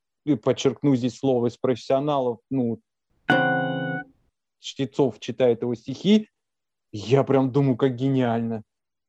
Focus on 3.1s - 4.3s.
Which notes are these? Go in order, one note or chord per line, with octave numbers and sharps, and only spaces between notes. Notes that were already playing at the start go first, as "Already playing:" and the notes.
C#3 E3 C4 F#5